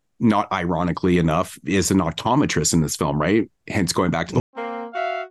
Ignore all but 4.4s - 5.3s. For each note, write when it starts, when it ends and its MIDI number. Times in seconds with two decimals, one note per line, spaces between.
4.56 4.84 58
4.56 4.84 60
4.93 5.21 66
4.93 5.21 76
4.93 5.21 77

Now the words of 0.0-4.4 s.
not ironically enough is an optometrist in this film right hence going back to the